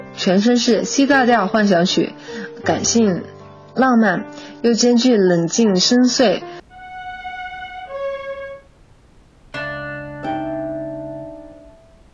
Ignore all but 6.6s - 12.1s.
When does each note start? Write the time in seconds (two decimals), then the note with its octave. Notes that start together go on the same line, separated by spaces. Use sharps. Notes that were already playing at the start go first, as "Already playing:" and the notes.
6.72 F#5
7.88 C#5
9.54 C#2 D4
10.23 C4 D#4 E5 G5